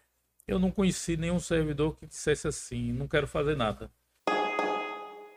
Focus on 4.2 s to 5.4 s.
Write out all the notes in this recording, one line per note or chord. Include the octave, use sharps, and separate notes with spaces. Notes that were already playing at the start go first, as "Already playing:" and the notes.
G#4
G#4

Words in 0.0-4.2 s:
eu não conheci nenhum servidor que dissesse assim, não quero fazer nada.